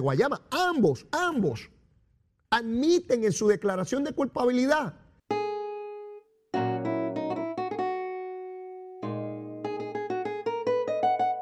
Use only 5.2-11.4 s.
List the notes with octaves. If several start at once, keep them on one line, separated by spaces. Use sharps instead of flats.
G#4
A#2 F#3 A#3 C#4 F#4
E4
D#4
F#4
E4
F#4
G#4
F#4
A#2 G#3 D#4
G#4
G#4
G#4
F#4
G#4
A#4
B4
D#5
F#5
F#5